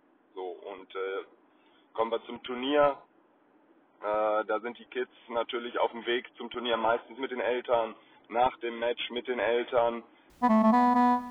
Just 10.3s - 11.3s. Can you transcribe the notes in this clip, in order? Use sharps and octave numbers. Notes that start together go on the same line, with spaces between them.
B3
A3
A3
B3
B3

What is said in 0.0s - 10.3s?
So und äh, kommen wir zum Turnier. Äh, da sind die Kids natürlich auf dem Weg zum Turnier meistens mit den Eltern, nach dem Match mit den Eltern.